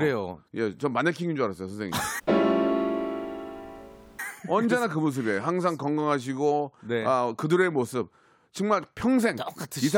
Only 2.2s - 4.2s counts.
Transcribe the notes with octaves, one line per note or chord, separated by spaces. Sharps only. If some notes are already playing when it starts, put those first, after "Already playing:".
G3 A3 C#4 E4 F4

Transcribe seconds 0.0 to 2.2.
그래요. 예, 전 마네킹인 줄 알았어요, 선생님.